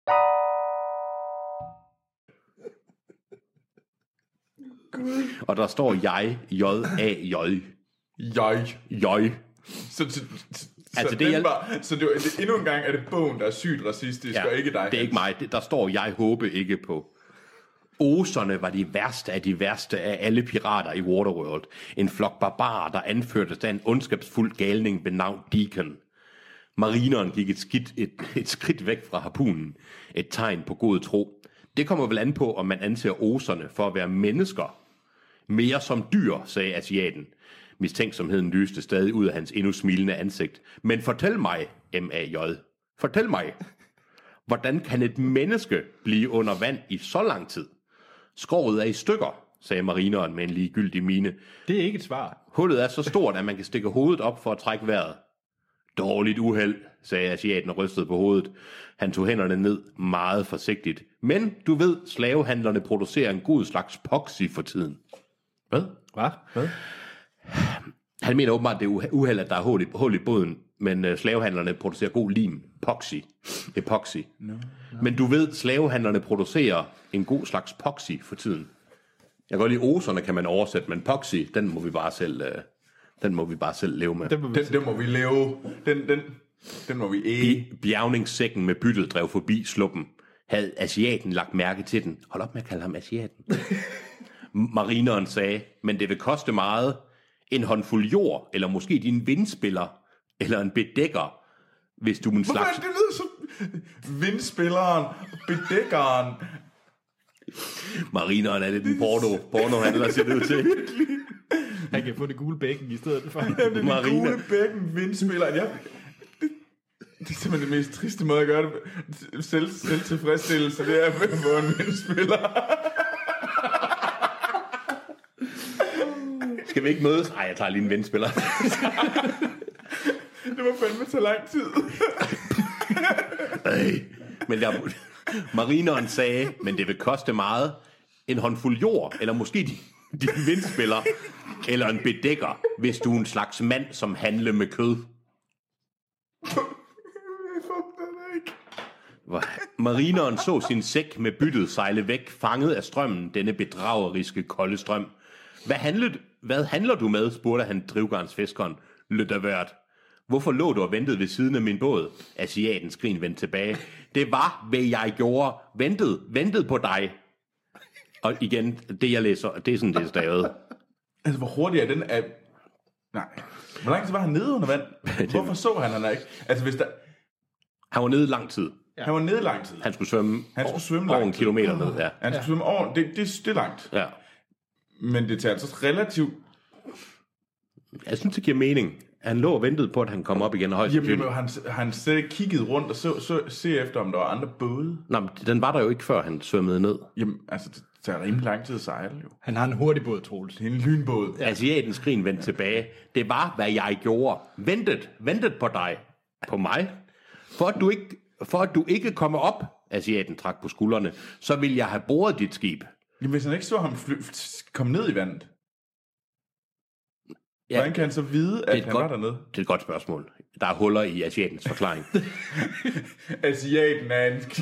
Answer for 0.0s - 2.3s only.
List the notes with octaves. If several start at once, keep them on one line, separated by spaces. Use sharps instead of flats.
D5 F#5 A#5 B5 D#6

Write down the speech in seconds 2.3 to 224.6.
Og der står jeg, J-A-J. Jeg. J. Så, så, så, Altså, så, det er- var, så det var, det, endnu en gang er det bogen, der er sygt racistisk, ja, og ikke dig. det er ikke mig. Det- Der står, jeg håber ikke på. Oserne var de værste af de værste af alle pirater i Waterworld. En flok barbarer, der anførtes af en ondskabsfuld galning ved navn Deacon. Marineren gik et, skidt, et, et skridt væk fra harpunen. Et tegn på god tro. Det kommer vel an på, om man anser oserne for at være mennesker. Mere som dyr, sagde asiaten. Mistænksomheden lyste stadig ud af hans endnu smilende ansigt. Men fortæl mig, M.A.J. Fortæl mig, hvordan kan et menneske blive under vand i så lang tid? Skroget er i stykker, sagde marineren med en ligegyldig mine. Det er ikke et svar. Hullet er så stort, at man kan stikke hovedet op for at trække vejret. Dårligt uheld, sagde asiaten og rystede på hovedet. Han tog hænderne ned meget forsigtigt. Men du ved, slavehandlerne producerer en god slags poxy for tiden. Hvad? Hvad? Hvad? Han mener åbenbart, det er uhe- uheld, at der er hul i, hul i båden, men uh, slavehandlerne producerer god lim. Poxy. Epoxy. No, no. Men du ved, slavehandlerne producerer en god slags poxy for tiden. Jeg kan godt lide oserne, kan man oversætte, men poxy, den må vi bare selv... Uh... Den må vi bare selv leve med. Den må vi Den, den må vi leve. Den, den, den må vi æge. I bjergningssækken med byttet drev forbi sluppen, havde asiaten lagt mærke til den. Hold op med at kalde ham asiaten. Marineren sagde, men det vil koste meget. En håndfuld jord, eller måske din vindspiller, eller en bedækker, hvis du er en Hvorfor slags... er det, det lyder så... Vindspilleren, bedækkeren. Marineren er lidt en porno, pornohandler, ser det ud til. Han kan få det gule bækken i stedet for. Jamen, det er den Marina. gule bækken, vindspilleren. Jeg, det, det er simpelthen det mest triste måde at gøre det. Selv, selvtilfredsstillelse, det er at få en vindspiller. Skal vi ikke mødes? Nej, jeg tager lige en vindspiller. Det må fandme tage lang tid. Ej. Men der, marineren sagde, men det vil koste meget. En håndfuld jord, eller måske din, din vindspiller, eller en bedækker, hvis du er en slags mand, som handler med kød. Hvor- Marineren så sin sæk med byttet sejle væk, fanget af strømmen, denne bedrageriske kolde strøm. Hvad, handlede, hvad handler du med, spurgte han drivgarnsfiskeren, Løddervært. Hvorfor lå du og ventede ved siden af min båd? Asiaten skrin vendte tilbage. Det var, hvad jeg gjorde. Ventede, ventede på dig. Og igen, det jeg læser, det er sådan, det er stavet. Altså, hvor hurtigt er den af... Nej. Hvor lang tid var han nede under vand? Hvorfor så han han ikke? Altså, hvis der... Han var nede lang tid. Ja. Han var nede lang tid. Han skulle svømme, Han skulle svømme over lang en kilometer ned. Ja. Han skulle svømme over... Det, det, det er langt. ja. Men det tager altså relativt... Jeg synes, det giver mening. Han lå og ventede på, at han kom op igen. Og højst Jamen, jamen, han, han slet ikke kigget rundt og så, så, se efter, om der var andre både. Nå, men den var der jo ikke, før han svømmede ned. Jamen, altså, det tager rimelig lang tid at sejle, jo. Han har en hurtig båd, Troels. Det er en lynbåd. Ja. Asiatens skrin vendte tilbage. Det var, hvad jeg gjorde. Ventet, ventet på dig. På mig. For at du ikke, for at du ikke kommer op, asiaten trak på skuldrene, så vil jeg have boret dit skib. Jamen, hvis han ikke så ham fly, komme ned i vandet, Ja. hvordan kan han så vide, at han godt- var dernede? Det er et godt spørgsmål. Der er huller i asiatens forklaring. Asiaten er en